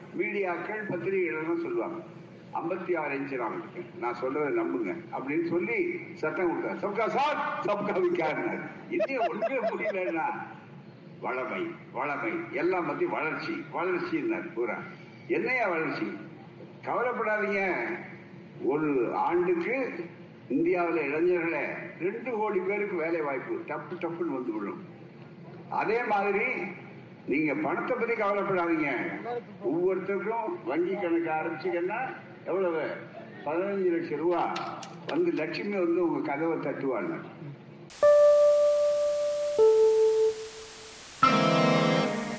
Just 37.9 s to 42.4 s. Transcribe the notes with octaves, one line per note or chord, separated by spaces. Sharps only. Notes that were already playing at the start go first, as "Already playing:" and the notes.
D5
A4
D3 E3 G#3 A#3 C4 E6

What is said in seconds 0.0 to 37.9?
மீடியாக்கள் பத்திரிகைகள்லாம் சொல்லுவாங்க. ஐம்பத்தி ஆறு இன்ச்சு நான் இருக்கேன் நான் சொல்றதை நம்புங்க. அப்படின்னு சொல்லி சட்டம் கொடுத்தார். சப்கா சார் சப்கா விக்காருங்க இதே ஒன்றுமே புரியலன்னா வளமை வளமை எல்லாம் பத்தி வளர்ச்சி வளர்ச்சின்னார் பூரா என்னையா வளர்ச்சி? கவலைப்படாதீங்க. ஒரு ஆண்டுக்கு இந்தியாவில் இளைஞர்களை ரெண்டு கோடி பேருக்கு வேலை வாய்ப்பு டப்பு டப்புன்னு வந்து விடும் அதே மாதிரி நீங்க பணத்தை பத்தி கவலைப்படாதீங்க. ஒவ்வொருத்தருக்கும் வங்கி கணக்கு ஆரம்பிச்சீங்கன்னா எவ்வளவு? பதினஞ்சு லட்சம் ரூபா. வந்து லட்சுமி வந்து உங்க கதவை தட்டுவாங்க.